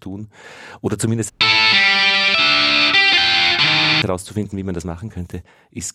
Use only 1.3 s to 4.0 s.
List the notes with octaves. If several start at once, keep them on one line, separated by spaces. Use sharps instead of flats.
E4 A4
G3
D4 E5
G4
F4 G5
D3 D#3